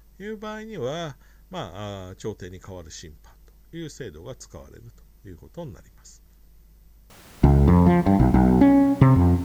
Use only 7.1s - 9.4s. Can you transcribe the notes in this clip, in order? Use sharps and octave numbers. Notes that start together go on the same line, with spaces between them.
C#2
F2
F3
G2
B1
B1
C#4
C3
F2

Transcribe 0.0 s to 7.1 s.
いう場合には、まあ、調停に代わる審判という制度が使われるということになります。